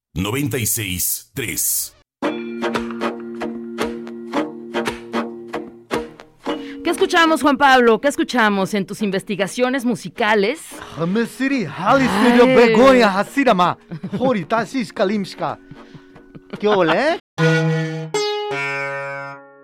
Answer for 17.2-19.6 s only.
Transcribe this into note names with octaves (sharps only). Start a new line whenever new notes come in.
D#3
G#4
C#3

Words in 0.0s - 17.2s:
96.3. ¿Qué escuchamos, Juan Pablo? ¿Qué escuchamos en tus investigaciones musicales? ¿Qué ole, eh?